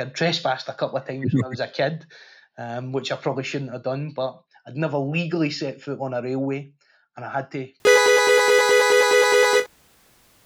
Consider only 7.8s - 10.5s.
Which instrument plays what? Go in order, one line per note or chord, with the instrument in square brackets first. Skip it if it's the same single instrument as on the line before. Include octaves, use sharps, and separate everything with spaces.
[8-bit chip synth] G#4 B4 B6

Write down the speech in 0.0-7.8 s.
I'd trespassed a couple of times when I was a kid, um, which I probably shouldn't have done, but I'd never legally set foot on a railway and I had to